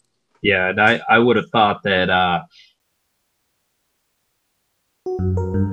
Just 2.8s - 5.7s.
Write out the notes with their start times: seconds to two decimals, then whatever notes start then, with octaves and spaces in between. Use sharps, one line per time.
5.06 F#4
5.19 F#2
5.37 A#4
5.54 G2